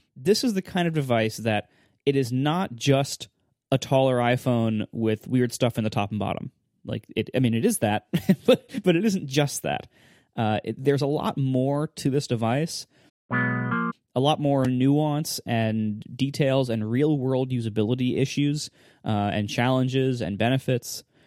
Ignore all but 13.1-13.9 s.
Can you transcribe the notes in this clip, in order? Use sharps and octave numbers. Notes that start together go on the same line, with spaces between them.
B1 B2 G#3 B3
F3 A#3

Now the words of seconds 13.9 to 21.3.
a lot more nuance and details and real world usability issues uh, and challenges and benefits